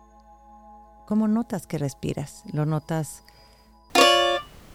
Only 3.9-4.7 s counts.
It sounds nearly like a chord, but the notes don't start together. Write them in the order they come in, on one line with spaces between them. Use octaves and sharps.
F4 C#5 D5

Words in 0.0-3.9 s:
cómo notas que respiras. ¿Lo notas